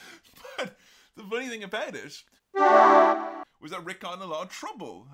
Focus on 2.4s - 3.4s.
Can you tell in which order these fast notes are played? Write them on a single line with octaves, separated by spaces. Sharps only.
G4 D4 F#4 A3 E4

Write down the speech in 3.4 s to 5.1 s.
was that Rick got in a lot of trouble.